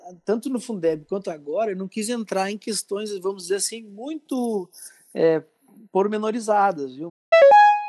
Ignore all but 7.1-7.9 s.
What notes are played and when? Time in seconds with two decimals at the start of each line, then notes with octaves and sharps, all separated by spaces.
7.32 E5
7.42 C#5
7.51 G#5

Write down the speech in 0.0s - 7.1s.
tanto no Fundeb quanto agora, eu não quis entrar em questões, vamos dizer assim, muito é, pormenorizadas, viu?